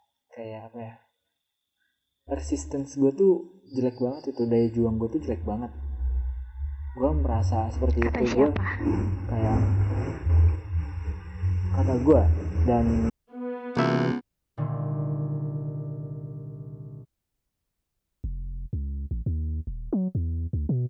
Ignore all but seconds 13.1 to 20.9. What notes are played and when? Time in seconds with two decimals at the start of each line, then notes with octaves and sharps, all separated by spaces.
13.32 B3
13.77 C#2 C3 E3 A#3 F#4 E5
14.57 C2 A#2 D3 D#3
18.24 F1
18.73 C#2
19.11 A1
19.26 D#2
19.67 D#1
19.93 F#3
20.15 E2
20.53 D2
20.69 B2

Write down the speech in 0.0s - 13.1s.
kayak apa ya resistance gue tuh jelek banget itu daya juang gue tuh jelek banget. Gue merasa seperti Kata itu. Gue kayak kata gue dan